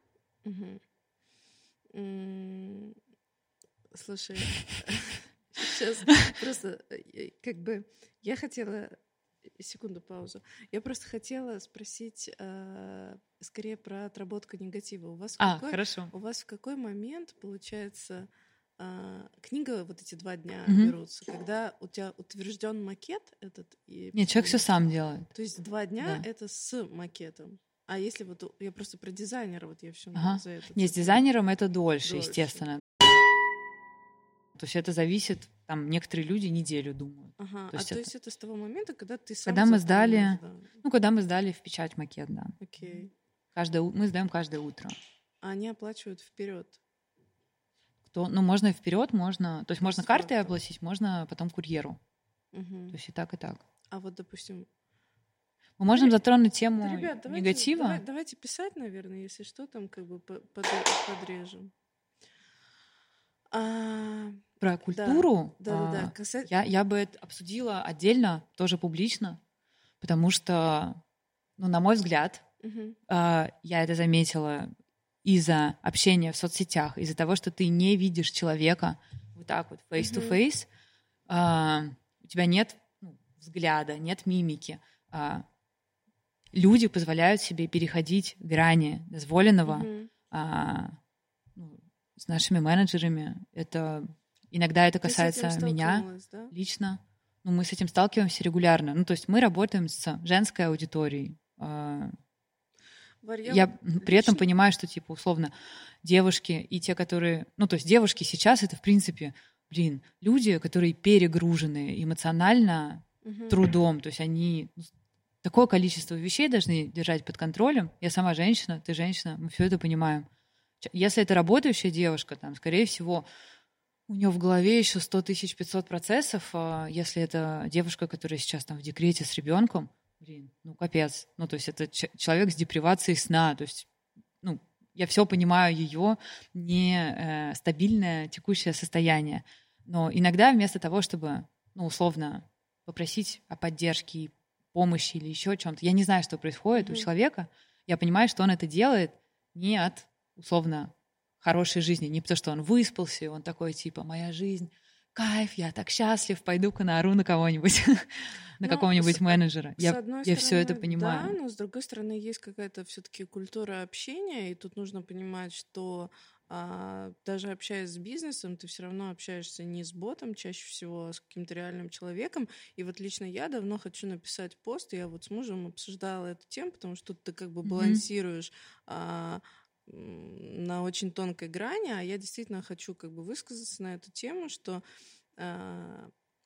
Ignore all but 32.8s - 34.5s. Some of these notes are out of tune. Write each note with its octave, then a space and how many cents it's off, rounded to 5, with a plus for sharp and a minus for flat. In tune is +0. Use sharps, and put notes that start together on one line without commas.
B5 -15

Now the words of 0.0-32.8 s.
Угу. Слушай, сейчас просто э, как бы я хотела секунду паузу. Я просто хотела спросить э, скорее про отработку негатива. У вас а, какой, хорошо. У вас в какой момент получается книга вот эти два дня угу. берутся, когда у тебя утвержден макет этот. И Нет, человек все сам делает. То есть два дня да. это с макетом. А если вот я просто про дизайнера, вот я все ага. за это. Нет, с дизайнером это дольше, дольше, естественно.